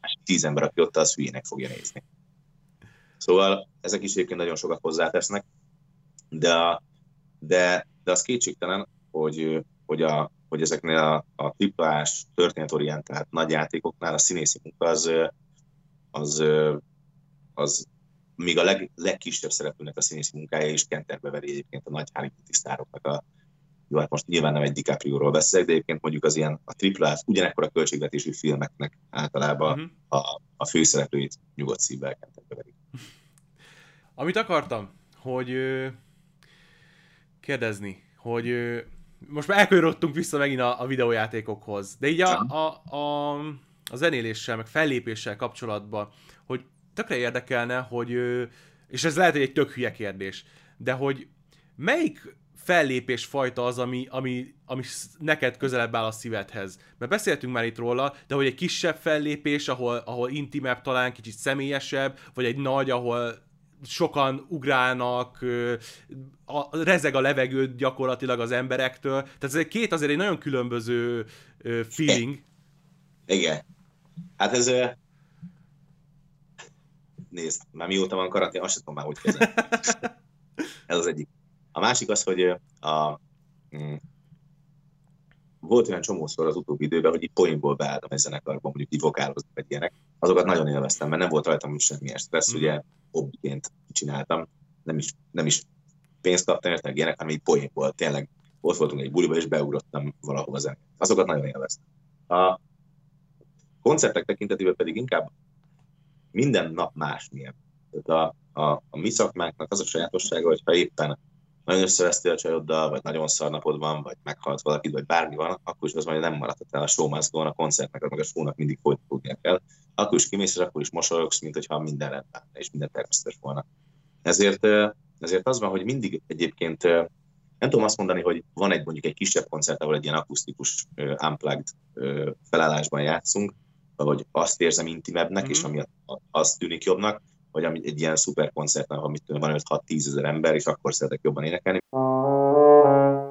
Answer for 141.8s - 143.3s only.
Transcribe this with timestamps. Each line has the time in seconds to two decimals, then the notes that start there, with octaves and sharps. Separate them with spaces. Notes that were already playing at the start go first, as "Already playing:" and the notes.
141.94 C3
142.24 C#3
142.52 D3
142.82 C#3